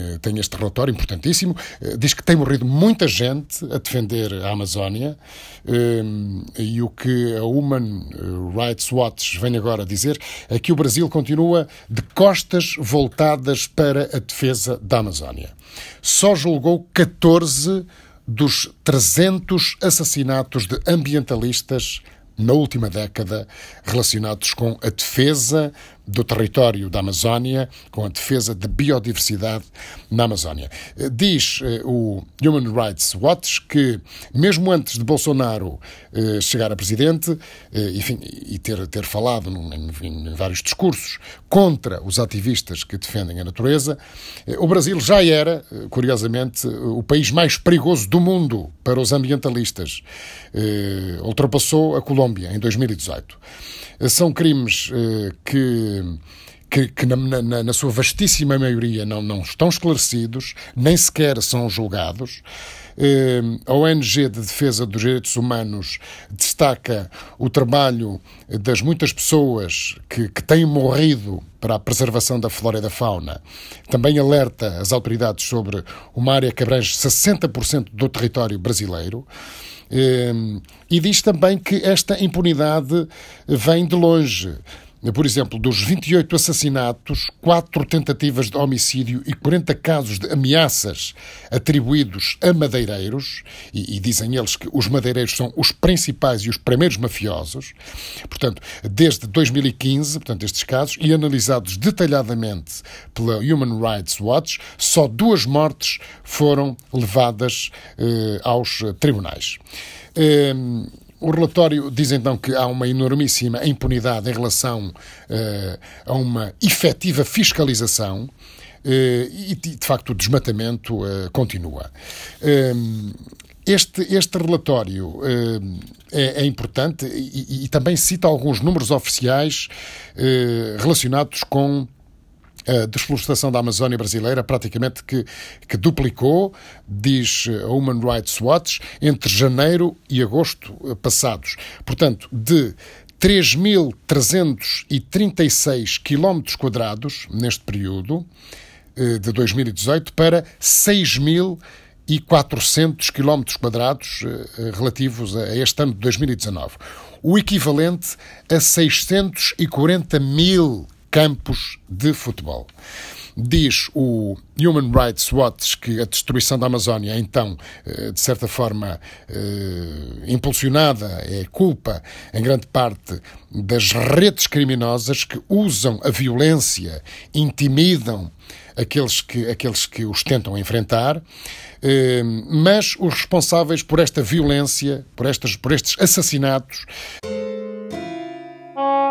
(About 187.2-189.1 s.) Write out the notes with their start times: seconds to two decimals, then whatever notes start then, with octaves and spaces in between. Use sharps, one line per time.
187.23 G#3 A4 C5
187.90 C#3 E4 F4
188.77 C#4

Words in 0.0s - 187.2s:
tem este relatório importantíssimo. Eh, diz que tem morrido muita gente a defender a Amazónia eh, e o que a Human Rights Watch vem agora dizer é que o Brasil continua de costas voltadas para a defesa da Amazónia. Só julgou 14 dos 300 assassinatos de ambientalistas na última década relacionados com a defesa do território da Amazónia, com a defesa da biodiversidade na Amazónia. Eh, diz eh, o Human Rights Watch que, mesmo antes de Bolsonaro eh, chegar a presidente enfim, e ter, ter falado em, em, vários discursos contra os ativistas que defendem a natureza, o Brasil já era, curiosamente, o país mais perigoso do mundo para os ambientalistas. Ultrapassou a Colômbia em 2018. São crimes que que, que na, na, na, sua vastíssima maioria não, não estão esclarecidos, nem sequer são julgados. Eh, a ONG de Defesa dos Direitos Humanos destaca o trabalho das muitas pessoas que, que têm morrido para a preservação da flora e da fauna. Também alerta as autoridades sobre uma área que abrange 60% do território brasileiro. Eh, e diz também que esta impunidade vem de longe. Por exemplo, dos 28 assassinatos, 4 tentativas de homicídio e 40 casos de ameaças atribuídos a madeireiros, e, e, dizem eles que os madeireiros são os principais e os primeiros mafiosos, portanto, desde 2015, portanto, estes casos, e analisados detalhadamente pela Human Rights Watch, só duas mortes foram levadas eh, aos tribunais. Eh, o relatório diz então que há uma enormíssima impunidade em relação uh, a uma efetiva fiscalização. Uh, e, de facto, o desmatamento uh, continua. Este, este relatório é, é, importante e, e, também cita alguns números oficiais relacionados com a desflorestação da Amazónia brasileira praticamente que, que duplicou, diz a Human Rights Watch, entre janeiro e agosto eh, passados. Portanto, de 3.336 quilómetros quadrados neste período eh, de 2018 para 6.000 e 400 quilómetros quadrados eh, relativos a este ano de 2019. O equivalente a 640 mil campos de futebol. Diz o Human Rights Watch que a destruição da Amazónia é então, eh, de certa forma, eh, impulsionada, é culpa, em grande parte, das redes criminosas que usam a violência, intimidam aqueles que, aqueles que os tentam enfrentar, eh, mas os responsáveis por esta violência, por, estas, por estes assassinatos,